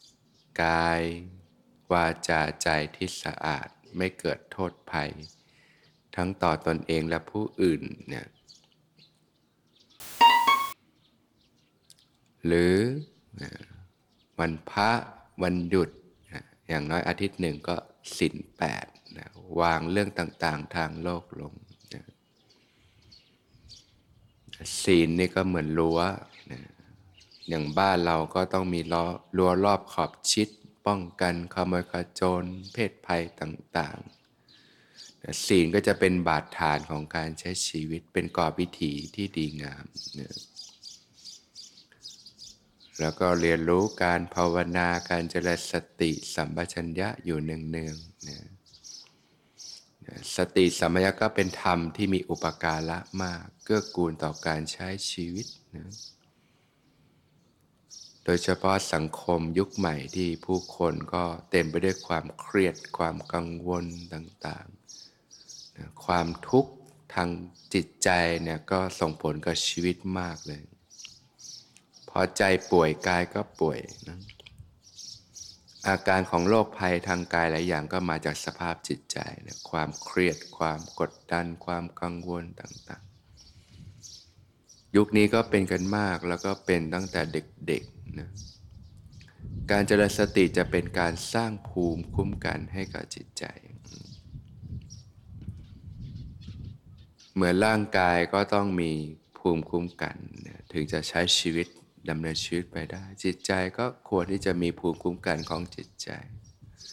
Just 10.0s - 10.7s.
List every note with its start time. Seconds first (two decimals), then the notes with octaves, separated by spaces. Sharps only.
10.21 A#5
10.29 B5
10.47 C#6